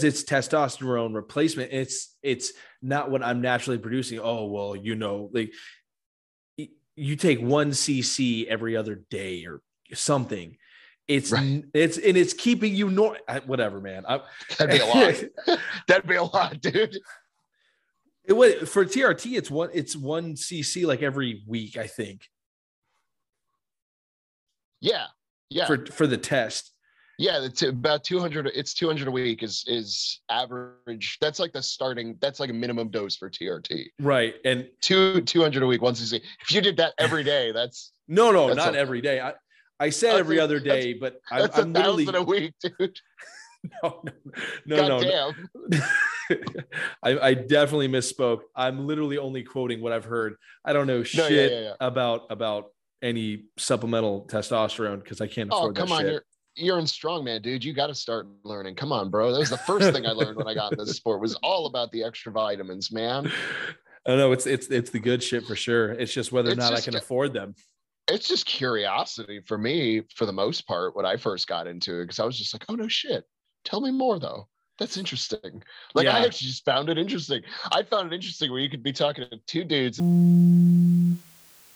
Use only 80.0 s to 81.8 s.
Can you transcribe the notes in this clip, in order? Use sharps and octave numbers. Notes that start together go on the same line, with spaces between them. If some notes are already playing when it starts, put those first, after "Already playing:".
Already playing: F3